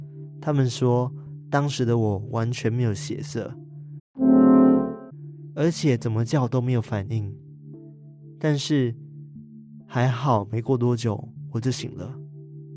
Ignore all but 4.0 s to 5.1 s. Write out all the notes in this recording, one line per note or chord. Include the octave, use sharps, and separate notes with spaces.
D2 C#3 F#3 A3 C4